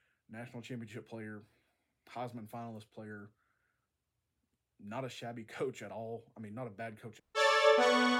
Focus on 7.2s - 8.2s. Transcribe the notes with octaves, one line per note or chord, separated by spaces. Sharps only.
A4 C#5 D5 A6
B3 F#5 C#6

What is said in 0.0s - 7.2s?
National championship player, Heisman finalist player, not a shabby coach at all. I mean, not a bad coach